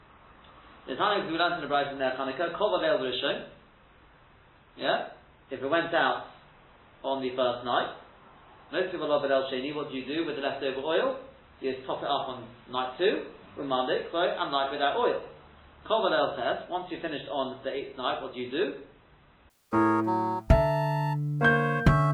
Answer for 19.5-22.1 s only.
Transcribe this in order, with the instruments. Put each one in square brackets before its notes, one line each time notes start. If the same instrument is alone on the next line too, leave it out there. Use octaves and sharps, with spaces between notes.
[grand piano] A2 [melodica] G#4 A#4 C#5
[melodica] F#3
[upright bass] D3 [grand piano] E5 [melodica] A5 A#5
[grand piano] A#3 G6 [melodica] C5 C#5
[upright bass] D3 [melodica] C#4 E5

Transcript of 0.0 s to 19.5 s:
The Tanakh we learned in the Bride of Ner Chanukah, Kol Vavel Rishon, yeah, if it went out on the first night, most people love El Sheni, what do you do with the leftover oil? You top it up on night two, with Monday, and light without oil. Kol Vavel says, once you're finished on the eighth night, what do you do?